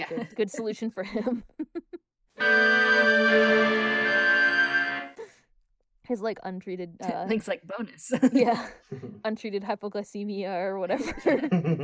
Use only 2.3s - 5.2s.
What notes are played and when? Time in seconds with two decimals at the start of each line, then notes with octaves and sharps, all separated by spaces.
2.41 A3 B3 D5 G6
3.28 C#4 F4
4.05 G6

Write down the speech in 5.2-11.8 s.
His like untreated, uh, Ling's like bonus. yeah, untreated hypoglycemia or whatever.